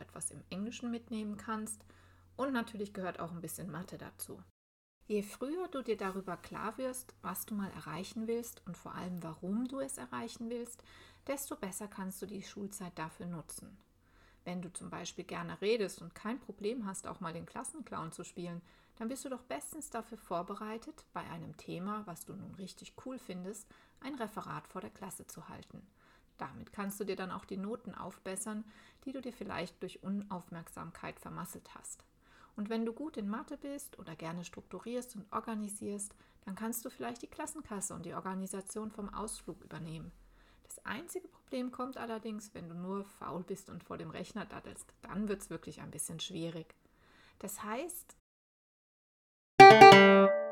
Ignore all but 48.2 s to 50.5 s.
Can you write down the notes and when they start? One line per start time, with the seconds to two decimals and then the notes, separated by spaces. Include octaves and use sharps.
49.60 G4
49.70 A3
49.81 G4
49.92 G3